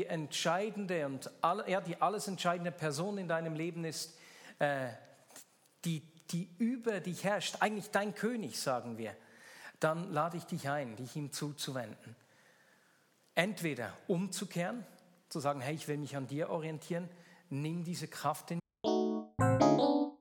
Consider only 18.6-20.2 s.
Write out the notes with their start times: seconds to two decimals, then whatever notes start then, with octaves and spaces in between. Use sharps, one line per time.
18.84 A3 D#4 F#4
19.39 A1 C3 C5 F#5 E6
19.60 D3 A3 C#4 D#4 F4 G#4
19.78 B3 C#4 D4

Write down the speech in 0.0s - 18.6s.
entscheidende und all, ja, die alles entscheidende Person in deinem Leben ist, äh, die, die über dich herrscht, eigentlich dein König, sagen wir, dann lade ich dich ein, dich ihm zuzuwenden. Entweder umzukehren, zu sagen, hey, ich will mich an dir orientieren, nimm diese Kraft in